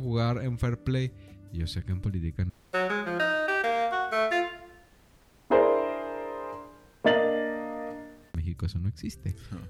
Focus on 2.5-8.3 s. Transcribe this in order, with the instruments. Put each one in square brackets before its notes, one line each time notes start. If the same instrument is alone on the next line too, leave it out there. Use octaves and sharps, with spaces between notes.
[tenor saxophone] F#3
G#3
F3
D#4
G4
A#3
F#4
A3
F4
[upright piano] D4 E4 G#4 A#4 C5 D5
A#3 D4 D#5 A6 F#7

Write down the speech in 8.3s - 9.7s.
México eso no existe,